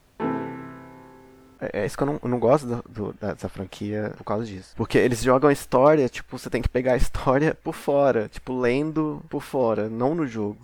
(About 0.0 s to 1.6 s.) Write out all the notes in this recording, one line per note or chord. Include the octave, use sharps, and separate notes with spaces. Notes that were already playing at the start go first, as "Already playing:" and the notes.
C3 E3 A3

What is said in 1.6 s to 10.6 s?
É isso que eu não, eu não gosto do, do- dessa franquia por causa disso. Porque eles jogam a história, tipo, você tem que pegar a história por fora. Tipo, lendo por fora, não no jogo.